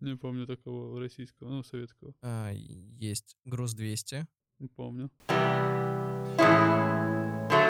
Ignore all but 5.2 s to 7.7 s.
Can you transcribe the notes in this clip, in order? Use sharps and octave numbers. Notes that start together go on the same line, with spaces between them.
C3 E3 G3 B3
A2 E3 G#3 C#4 E4
D3 F#3 A3